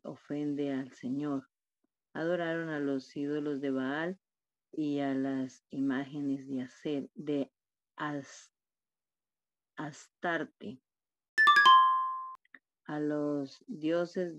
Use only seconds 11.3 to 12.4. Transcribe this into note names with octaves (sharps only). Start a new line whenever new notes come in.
A6
D6
G#6
C6